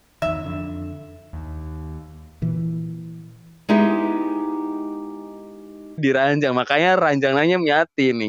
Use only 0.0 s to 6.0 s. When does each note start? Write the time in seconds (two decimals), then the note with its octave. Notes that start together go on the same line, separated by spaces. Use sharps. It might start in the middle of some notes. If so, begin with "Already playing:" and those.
0.22 E2 D#3 E5
0.44 F2 D3
1.33 D#2
2.42 A#2 E3
3.69 G#3 B3 D#4 E4 G4 G#4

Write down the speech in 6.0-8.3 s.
di ranjang. Makanya ranjangannya nyati nih